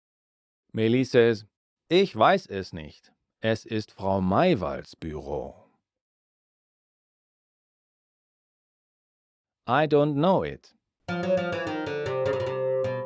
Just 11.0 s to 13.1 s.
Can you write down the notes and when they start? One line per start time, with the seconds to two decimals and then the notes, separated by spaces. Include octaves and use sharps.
11.08 F3
11.23 F#3
11.37 F3
11.52 E3
11.67 D#3
11.86 D3
12.06 C3
12.26 C#3
12.33 C3
12.40 B2
12.46 C3
12.84 B2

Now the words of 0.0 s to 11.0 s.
Meili says Ich weiß es nicht. Es ist Frau Maywalds Büro. I don't know it.